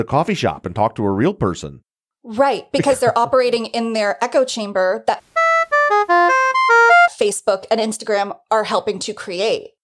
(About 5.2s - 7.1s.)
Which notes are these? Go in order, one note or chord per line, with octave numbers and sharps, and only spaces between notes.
E5
D5
G#4
F4
C5
C6
A#4
F5